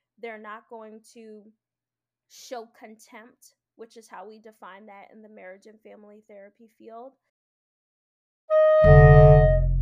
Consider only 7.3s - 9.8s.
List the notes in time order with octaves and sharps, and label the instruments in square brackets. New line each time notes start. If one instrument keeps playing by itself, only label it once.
[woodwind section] D#5
[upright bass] F1 [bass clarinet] D3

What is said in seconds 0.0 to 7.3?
they're not going to show contempt which is how we define that in the marriage and family therapy field